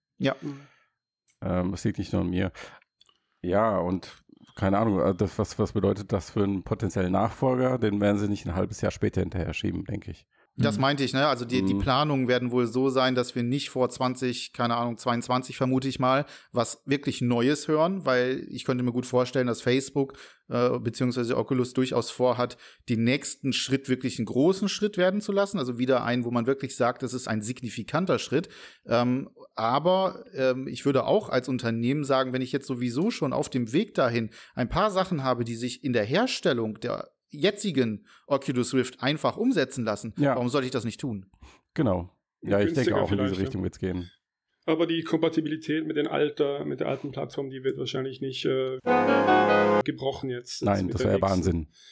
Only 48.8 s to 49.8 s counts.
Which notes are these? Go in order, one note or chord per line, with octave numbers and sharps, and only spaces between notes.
G#2 F3 G#3 B3
A#3 C#4
D#4 F#4
B4 D#5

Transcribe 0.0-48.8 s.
Ja. Ähm, das liegt nicht nur an mir. Ja, und keine Ahnung, äh, das, was, was bedeutet das für einen potenziellen Nachfolger? Den werden sie nicht ein halbes Jahr später hinterher schieben, denke ich. Das Mhm. meinte ich, ne? Also die, die Mhm. Planungen werden wohl so sein, dass wir nicht vor 20, keine Ahnung, 22 vermute ich mal, was wirklich Neues hören, weil ich könnte mir gut vorstellen, dass Facebook äh, beziehungsweise Oculus durchaus vorhat, den nächsten Schritt wirklich einen großen Schritt werden zu lassen. Also wieder ein, wo man wirklich sagt, das ist ein signifikanter Schritt. Ähm, aber ähm, ich würde auch als Unternehmen sagen, wenn ich jetzt sowieso schon auf dem Weg dahin ein paar Sachen habe, die sich in der Herstellung der jetzigen Oculus Rift einfach umsetzen lassen, Ja. warum sollte ich das nicht tun? Genau. Ja, ich denke auch in diese Richtung wird's gehen. Aber die Kompatibilität mit den alter, mit der alten Plattform, die wird wahrscheinlich nicht äh,